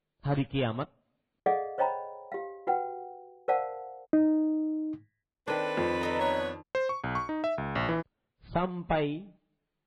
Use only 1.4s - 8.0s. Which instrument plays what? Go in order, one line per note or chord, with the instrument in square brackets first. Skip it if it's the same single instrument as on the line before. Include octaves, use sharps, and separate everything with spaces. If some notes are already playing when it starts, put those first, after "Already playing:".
[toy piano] G#4 A4 D5 D#5 F5 F#5
C5 C#5 D#5 G5 A#5 B5
G4 F5
F#4 B4 F#5 G5
A#4 C5 D5 F5 F#5 A5
[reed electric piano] D#4
[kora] D#3 D4 [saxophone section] C4 A4 B4
[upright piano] F2
[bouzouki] D3 D#4 A#5
[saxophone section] B3 B4 C#5
[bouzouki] D4
[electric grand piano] C5
C#6
B1
C#6
D#4
E5
C#2
A#1
E3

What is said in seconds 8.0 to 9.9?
sampai